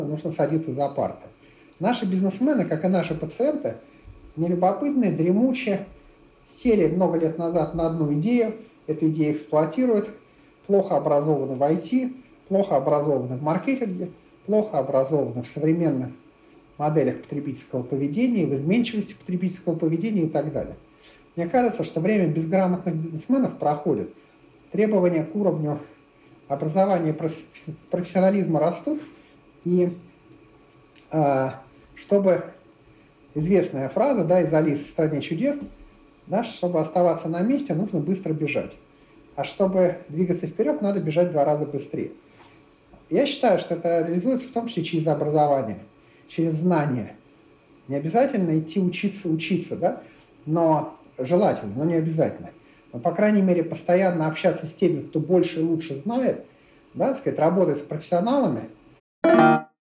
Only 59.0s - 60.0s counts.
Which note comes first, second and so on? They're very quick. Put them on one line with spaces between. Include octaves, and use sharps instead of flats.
E4 F4 A#3 D#3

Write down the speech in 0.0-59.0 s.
нужно садиться за парты. Наши бизнесмены, как и наши пациенты, нелюбопытные, дремучие, сели много лет назад на одну идею, эту идею эксплуатируют, плохо образованы в IT, плохо образованы в маркетинге, плохо образованы в современных моделях потребительского поведения, в изменчивости потребительского поведения и так далее. Мне кажется, что время безграмотных бизнесменов проходит. Требования к уровню образования профессионализма растут, и э, чтобы известная фраза да, из Алисы в «Стране чудес», да, чтобы оставаться на месте, нужно быстро бежать. А чтобы двигаться вперед, надо бежать два раза быстрее. Я считаю, что это реализуется в том числе через образование, через знания. Не обязательно идти учиться, учиться, да, но желательно, но не обязательно. Но, по крайней мере, постоянно общаться с теми, кто больше и лучше знает, да, сказать, работать с профессионалами,